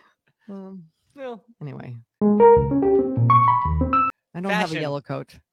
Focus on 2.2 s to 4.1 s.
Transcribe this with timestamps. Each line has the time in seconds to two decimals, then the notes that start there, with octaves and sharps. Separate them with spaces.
2.22 G#3
2.40 A#4
2.56 C#2
2.71 C#4
2.82 G4
2.99 C4
3.17 A#2
3.30 C#6
3.48 B5
3.65 D#2
3.81 C4
3.93 E6